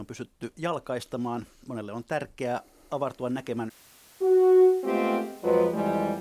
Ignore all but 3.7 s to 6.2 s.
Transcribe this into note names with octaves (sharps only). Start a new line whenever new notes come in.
F#4
G#3 A3 B3 C4 F4 G4
F2 F3 F#3 G#3 B4
F2 E3 G3 G#3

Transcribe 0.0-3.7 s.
on pysytty jalkaistamaan. Monelle on tärkeää avartua näkemään